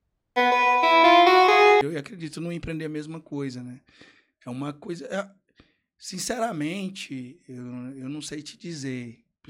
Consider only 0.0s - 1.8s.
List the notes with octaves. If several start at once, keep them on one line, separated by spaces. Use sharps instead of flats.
B3
B4
E4
F4
F#4
G#4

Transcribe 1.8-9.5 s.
Eu acredito no empreender a mesma coisa, né? É uma coisa. É, sinceramente, eu, eu não sei te dizer.